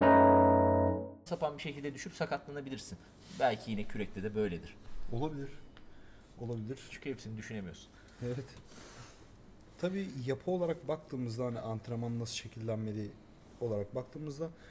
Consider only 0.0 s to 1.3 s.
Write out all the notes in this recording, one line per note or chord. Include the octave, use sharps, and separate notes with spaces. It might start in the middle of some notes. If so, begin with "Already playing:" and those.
F#2 A3 C#4 D#4 B4 A#5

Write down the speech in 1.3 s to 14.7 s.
sapan bir şekilde düşüp sakatlanabilirsin. Belki yine kürekte de böyledir. Olabilir. Olabilir. Çünkü hepsini düşünemiyorsun. Evet. Tabii yapı olarak baktığımızda hani antrenman nasıl şekillenmeli olarak baktığımızda